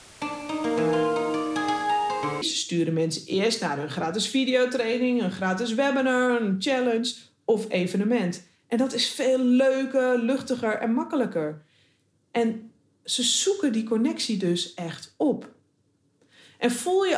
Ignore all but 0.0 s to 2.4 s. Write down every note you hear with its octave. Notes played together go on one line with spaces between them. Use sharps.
D4
D#4
A#3
E3
F4
D#4
D5
G#4
G#4
A#5
C5
D3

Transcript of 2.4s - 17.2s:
ze sturen mensen eerst naar een gratis videotraining, een gratis webinar, een challenge of evenement. En dat is veel leuker, luchtiger en makkelijker. En ze zoeken die connectie dus echt op. En voel je